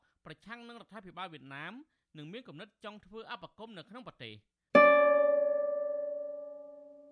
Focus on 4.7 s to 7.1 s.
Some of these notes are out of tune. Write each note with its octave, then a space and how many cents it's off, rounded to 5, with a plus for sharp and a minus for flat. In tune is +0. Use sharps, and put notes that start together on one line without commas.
C#4 +30 D5 +0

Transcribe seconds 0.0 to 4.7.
ប្រឆាំងនឹងរដ្ឋាភិបាលវៀតណាមនិងមានគំនិតចង់ធ្វើអបគមនៅក្នុងប្រទេស